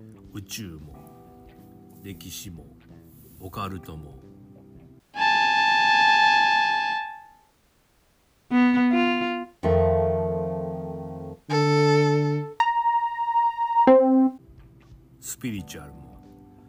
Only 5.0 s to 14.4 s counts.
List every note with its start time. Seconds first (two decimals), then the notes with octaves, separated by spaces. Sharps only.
5.17 G#5 A5
8.52 B3
8.93 F4
9.63 F2 D#3 F3 A3 E5
11.50 D3 A4
12.60 A#5
13.87 C4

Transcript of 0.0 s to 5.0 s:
宇宙も歴史もオカルトも